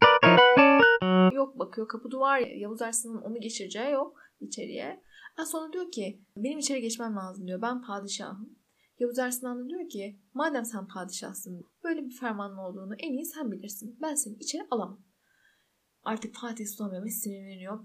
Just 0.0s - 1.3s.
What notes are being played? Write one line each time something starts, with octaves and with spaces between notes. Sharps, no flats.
A#4 B4 D5
F3 D#4 E4 A#4 C#5
B4 F#5 B5
C#4 C#5 D5 A5
A#4 F#6
F#3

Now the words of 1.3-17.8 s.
Yok bakıyor kapı duvar Yavuz Arslan'ın onu geçireceği yok içeriye. En sonra diyor ki benim içeri geçmem lazım diyor. Ben padişahım. Yavuz Arslan da diyor ki madem sen padişahsın böyle bir fermanın olduğunu en iyi sen bilirsin. Ben seni içeri alamam. Artık Fatih Sultan Mehmet sinirleniyor.